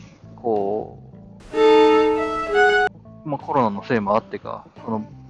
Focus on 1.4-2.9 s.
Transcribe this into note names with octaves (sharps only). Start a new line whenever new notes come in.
D#4 A4
E5
G#4 F#5